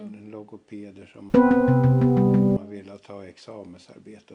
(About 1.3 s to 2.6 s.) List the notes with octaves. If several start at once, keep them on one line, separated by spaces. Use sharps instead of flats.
B3 C4 B4
C4
C3
C3
B3
G3
G3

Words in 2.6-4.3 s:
har velat ha examensarbete